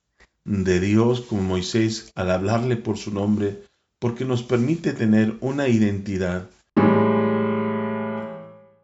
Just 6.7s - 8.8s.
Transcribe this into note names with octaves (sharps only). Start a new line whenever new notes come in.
A2 E3 G3 G#3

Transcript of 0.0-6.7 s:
Dios con Moisés al hablarle por su nombre, porque nos permite tener una identidad,